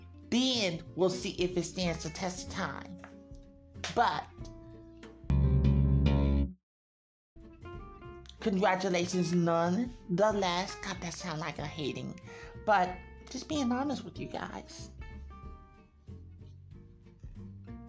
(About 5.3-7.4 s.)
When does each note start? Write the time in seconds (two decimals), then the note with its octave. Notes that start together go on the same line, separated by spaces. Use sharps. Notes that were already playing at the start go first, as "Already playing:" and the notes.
Already playing: C#2 F#3
5.44 C3
5.64 C#2
5.84 C3
6.05 C#2